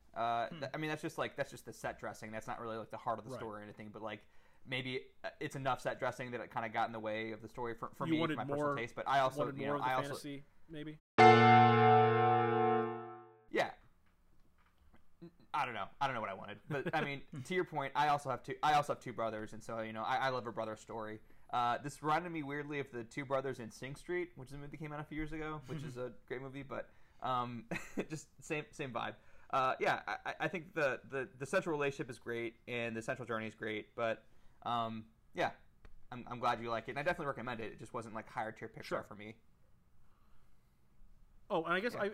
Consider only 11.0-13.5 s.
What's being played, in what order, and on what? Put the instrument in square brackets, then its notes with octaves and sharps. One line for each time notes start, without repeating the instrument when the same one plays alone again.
[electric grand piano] A#2 A4 F#5 C7